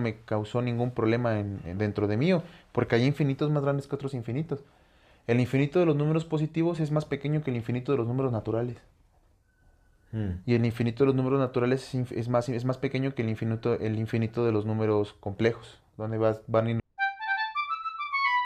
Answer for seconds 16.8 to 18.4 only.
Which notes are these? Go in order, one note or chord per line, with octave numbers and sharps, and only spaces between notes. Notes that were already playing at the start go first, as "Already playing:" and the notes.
G5
A5
G5
A5
D6
E6
E6
D6
C#6
B5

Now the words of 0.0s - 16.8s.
me causó ningún problema en, en- dentro de mío, porque hay infinitos más grandes que otros infinitos. El infinito de los números positivos es más pequeño que el infinito de los números naturales. Mm. Y el infinito de los números naturales es, más, es más pequeño que el infinito, el infinito de los números complejos, donde vas- van